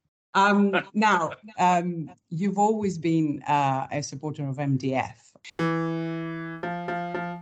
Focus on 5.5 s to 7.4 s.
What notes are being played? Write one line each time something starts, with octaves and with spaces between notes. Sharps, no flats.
E3
F3
F3
F3